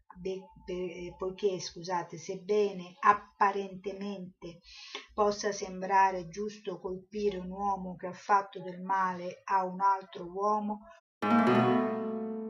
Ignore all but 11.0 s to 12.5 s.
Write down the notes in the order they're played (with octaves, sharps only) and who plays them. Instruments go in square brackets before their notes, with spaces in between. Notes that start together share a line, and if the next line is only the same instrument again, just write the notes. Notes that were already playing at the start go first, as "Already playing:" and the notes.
[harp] G#2
A#3
A3
B2
A3